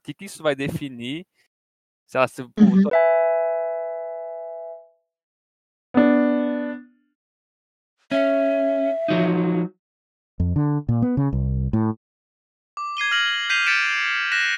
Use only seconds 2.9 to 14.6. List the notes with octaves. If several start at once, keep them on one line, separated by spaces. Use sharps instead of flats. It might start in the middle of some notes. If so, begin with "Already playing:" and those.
B4 E5 G#5
B3 D4
C#4 E5
F3 F#3 D#4
F2
D3
A#2
B3
C#3
C2
A2
D6
G#6 C7 D#7 G7
F6 A#6 F#7
G6 B6 C7 D#7 F7
G6 A6 B6 C#7 D7 E7
F#6 A#6 B6 E7